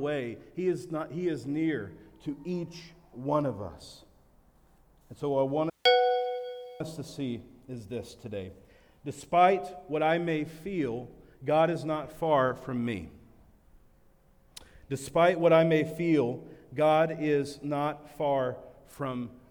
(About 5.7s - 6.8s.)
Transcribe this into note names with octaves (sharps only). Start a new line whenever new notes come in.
B4 F#5